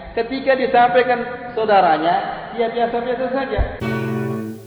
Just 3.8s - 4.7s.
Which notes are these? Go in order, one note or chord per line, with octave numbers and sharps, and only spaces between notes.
A2 C3 G3 A3 F#4